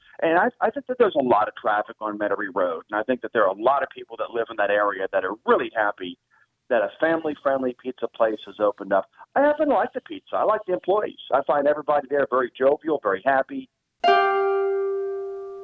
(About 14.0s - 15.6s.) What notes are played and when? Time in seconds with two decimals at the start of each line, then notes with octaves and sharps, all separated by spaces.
14.04 G4 F5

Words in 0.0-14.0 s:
and I, I think that there's a lot of traffic on Metairie Road, and I think that there are a lot of people that live in that area that are really happy that a family-friendly pizza place has opened up. I happen to like the pizza. I like the employees. I find everybody there very jovial, very happy.